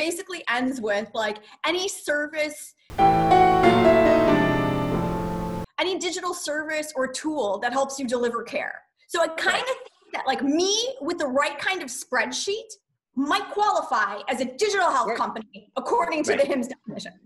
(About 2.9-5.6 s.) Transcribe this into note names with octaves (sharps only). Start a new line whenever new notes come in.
A2 E3 A3 G4 G5
F#4 F#5
A#2 F#3 A3 F4 F5
E4 E5
D#4 D#5
C3 F3 G#3 D4 D5
A2 F3 A3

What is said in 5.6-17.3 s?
any digital service or tool that helps you deliver care. So I kind of think that like me with the right kind of spreadsheet might qualify as a digital health Right. company according to Right. the HIMSS definition.